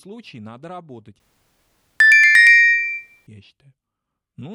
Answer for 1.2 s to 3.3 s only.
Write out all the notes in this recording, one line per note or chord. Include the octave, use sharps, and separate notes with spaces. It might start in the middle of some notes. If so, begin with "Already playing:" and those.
A6
D7
C7
A#6
D7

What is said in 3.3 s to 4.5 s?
я считаю. Ну,